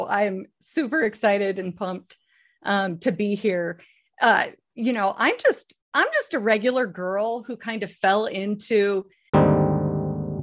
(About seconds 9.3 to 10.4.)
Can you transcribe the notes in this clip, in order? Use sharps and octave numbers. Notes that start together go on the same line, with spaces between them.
D#2 G#2 D3 G3 C4 D#4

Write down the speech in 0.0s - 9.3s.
I am super excited and pumped um, to be here. Uh, you know, I'm just I'm just a regular girl who kind of fell into